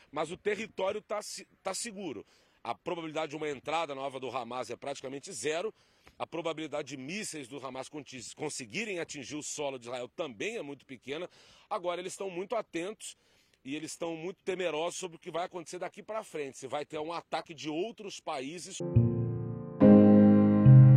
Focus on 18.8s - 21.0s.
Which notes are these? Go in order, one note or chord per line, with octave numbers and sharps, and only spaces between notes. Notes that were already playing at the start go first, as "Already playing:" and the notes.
Already playing: D3 F3 C4
A#2
G#2 D#3 G#3 C4
C3